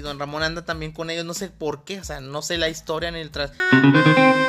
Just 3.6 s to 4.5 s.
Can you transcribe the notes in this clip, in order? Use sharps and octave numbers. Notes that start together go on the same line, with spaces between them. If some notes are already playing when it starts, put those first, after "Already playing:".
Already playing: F#4
C3
C#3
D#3 C5
D#3
C4